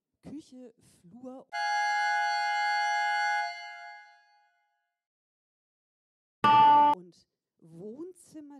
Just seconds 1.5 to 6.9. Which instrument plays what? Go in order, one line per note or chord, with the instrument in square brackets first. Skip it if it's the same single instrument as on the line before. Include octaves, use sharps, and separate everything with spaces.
[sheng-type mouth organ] F5 G#5 F#6
[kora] D4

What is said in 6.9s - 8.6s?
und Wohnzimmer